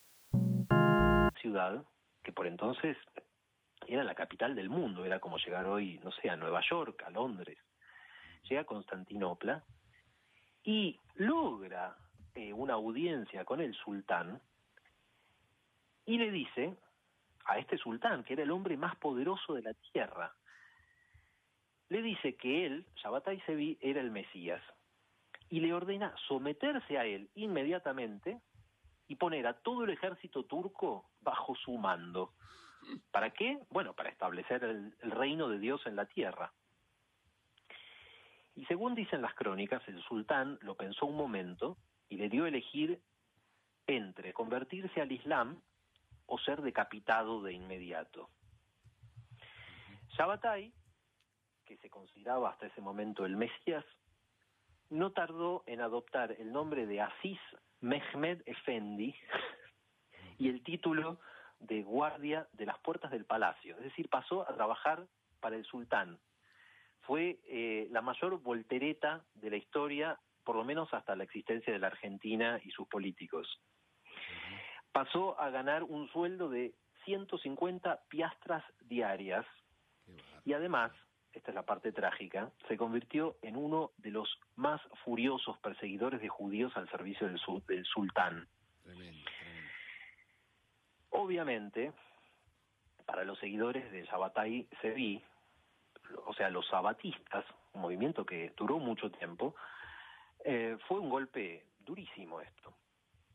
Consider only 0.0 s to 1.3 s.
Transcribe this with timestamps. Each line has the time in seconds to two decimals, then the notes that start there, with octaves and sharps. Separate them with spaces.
0.33 B2 F#3 G#3
0.71 C3 D#3 E3 G#3 F4
0.99 A#1 D#3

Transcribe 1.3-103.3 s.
ciudad, que por entonces era la capital del mundo, era como llegar hoy, no sé, a Nueva York, a Londres. Llega a Constantinopla y logra eh, una audiencia con el sultán y le dice a este sultán, que era el hombre más poderoso de la tierra, le dice que él, Shabbatai Sevi, era el Mesías y le ordena someterse a él inmediatamente y poner a todo el ejército turco bajo su mando. ¿Para qué? Bueno, para establecer el reino de Dios en la tierra. Y según dicen las crónicas, el sultán lo pensó un momento y le dio a elegir entre convertirse al Islam o ser decapitado de inmediato. Shabbatai, que se consideraba hasta ese momento el Mesías, no tardó en adoptar el nombre de Aziz Mehmed Efendi y el título de guardia de las puertas del palacio, es decir, pasó a trabajar para el sultán. Fue eh, la mayor voltereta de la historia, por lo menos hasta la existencia de la Argentina y sus políticos. Pasó a ganar un sueldo de 150 piastras diarias y además, esta es la parte trágica, se convirtió en uno de los más furiosos perseguidores de judíos al servicio del, del sultán. Tremendo, tremendo. Obviamente, para los seguidores de Shabbatai Sevi, o sea, los sabatistas, un movimiento que duró mucho tiempo, eh, fue un golpe durísimo esto.